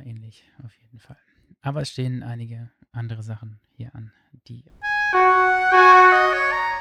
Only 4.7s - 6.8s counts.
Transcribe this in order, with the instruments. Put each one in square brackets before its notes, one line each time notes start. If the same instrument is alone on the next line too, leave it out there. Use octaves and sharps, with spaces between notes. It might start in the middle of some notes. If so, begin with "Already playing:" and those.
[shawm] G#5
[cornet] F#4 [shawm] F#5
[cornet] F#4 [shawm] G#5
[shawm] F#5
D#5
C#5
A#5